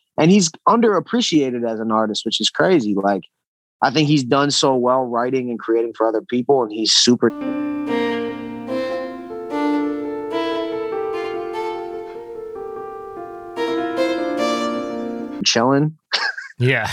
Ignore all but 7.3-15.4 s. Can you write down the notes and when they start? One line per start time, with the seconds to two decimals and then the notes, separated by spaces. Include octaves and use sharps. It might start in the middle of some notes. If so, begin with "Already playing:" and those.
Already playing: D4
7.41 C4
7.47 D4
7.88 A#3 C4
8.29 A#3
8.69 C4 E4
8.89 F4
9.30 A4
9.50 D4 A#4
9.78 A4
10.05 A4
10.32 E4 A#4
10.51 A4
10.72 A4
10.92 G4
11.13 F4
11.34 F4
11.54 A4
11.74 G4
11.94 A4
12.15 A#4
12.35 A4
12.55 G4
12.76 G4
13.17 F4
13.57 E4 A#4
13.68 E4
13.77 F4
13.97 E4 C5
14.18 D4
14.38 A#3 D5
14.58 A#3
14.73 C4
14.79 A#3
14.90 A#3
14.99 C4
15.20 D4